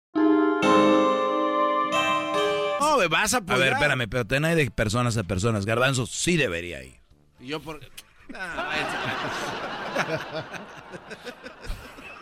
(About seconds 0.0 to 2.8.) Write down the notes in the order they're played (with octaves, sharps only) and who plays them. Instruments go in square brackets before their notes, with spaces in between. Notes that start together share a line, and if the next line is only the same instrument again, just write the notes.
[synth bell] D#4 G4 G#4 [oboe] F4
[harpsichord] G#3 C4 A4 [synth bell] D#4 [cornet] D5 [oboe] C6
[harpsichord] D#5 E5 G5
[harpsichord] G#4 G5 [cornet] D5